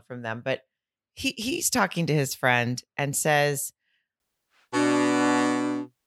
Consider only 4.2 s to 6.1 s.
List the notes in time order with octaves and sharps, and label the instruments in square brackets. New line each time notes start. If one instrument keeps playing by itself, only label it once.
[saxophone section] B2 [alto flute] D4